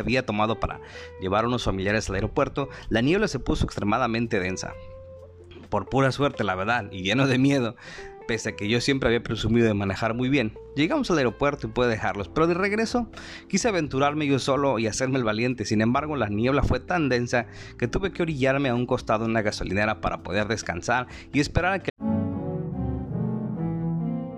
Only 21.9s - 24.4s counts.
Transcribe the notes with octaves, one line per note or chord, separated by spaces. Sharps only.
E2 G2 G3 A3 C#4
F#1 D3 E3 F#3
G1 D2 G2 B2 F#3 C4
B2 D3 D#3 F3 G#3 A3
A1 E3 B3
A#3 C4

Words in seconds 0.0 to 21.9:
había tomado para llevar a unos familiares al aeropuerto, la niebla se puso extremadamente densa. Por pura suerte, la verdad, y lleno de miedo, pese a que yo siempre había presumido de manejar muy bien. Llegamos al aeropuerto y pude dejarlos, pero de regreso quise aventurarme yo solo y hacerme el valiente. Sin embargo, la niebla fue tan densa que tuve que orillarme a un costado en la gasolinera para poder descansar y esperar a que